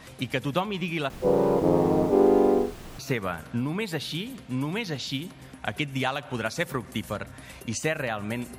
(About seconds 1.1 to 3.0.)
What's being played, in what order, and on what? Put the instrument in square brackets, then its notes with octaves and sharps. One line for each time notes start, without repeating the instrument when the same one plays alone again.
[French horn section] C#3 F3 G3 A#4 B4
F2 G#2 D#3
G3 B3 D4 F4 G4 G#4